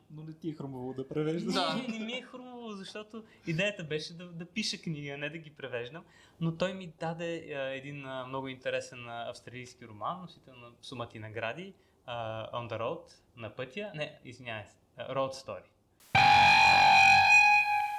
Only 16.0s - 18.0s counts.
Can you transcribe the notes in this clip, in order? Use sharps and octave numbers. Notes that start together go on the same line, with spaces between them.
G5 G#5